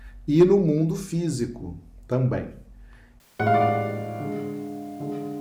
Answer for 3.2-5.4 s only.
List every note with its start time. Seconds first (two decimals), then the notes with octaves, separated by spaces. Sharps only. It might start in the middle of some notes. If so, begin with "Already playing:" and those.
3.39 A2 G#3 F#5
3.47 F5
3.54 D5
3.61 F5
4.20 D3 G#3
5.00 D3 G#3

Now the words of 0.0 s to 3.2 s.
e no mundo físico também.